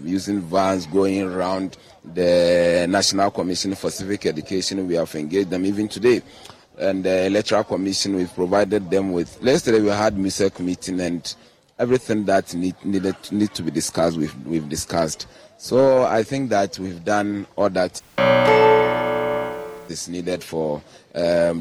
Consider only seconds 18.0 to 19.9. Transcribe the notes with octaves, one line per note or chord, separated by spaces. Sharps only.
B1 C#5 D5
F3 A4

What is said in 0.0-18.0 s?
using vans going around the National Commission for Civic Education. We have engaged them even today. And the Electoral Commission, we've provided them with. Yesterday we had MUSEC meeting and everything that need, needed need to be discussed, we've, we've discussed. So I think that we've done all that